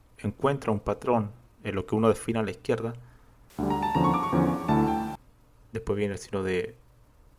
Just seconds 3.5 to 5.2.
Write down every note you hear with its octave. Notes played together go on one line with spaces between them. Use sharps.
D2 D3 G3
A#5
A5
E2 D3 F3 C#4 A#5
C#6
D6
C#6
E2 D3 F3 C#4
D2 D3 A3 E4 A5
G5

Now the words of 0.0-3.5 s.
encuentra un patrón en lo que uno define a la izquierda,